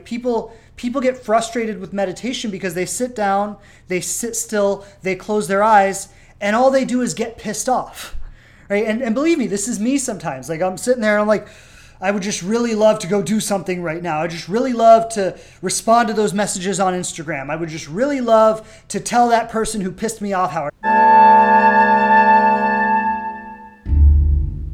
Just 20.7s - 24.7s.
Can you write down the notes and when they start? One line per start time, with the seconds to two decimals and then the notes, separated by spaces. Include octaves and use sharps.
20.84 C#2 G#3 A#3 G#5 A5
23.86 F#1 D2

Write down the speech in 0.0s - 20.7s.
People people get frustrated with meditation because they sit down, they sit still, they close their eyes, and all they do is get pissed off. Right? And, and believe me, this is me sometimes. Like I'm sitting there and I'm like, I would just really love to go do something right now. I just really love to respond to those messages on Instagram. I would just really love to tell that person who pissed me off how I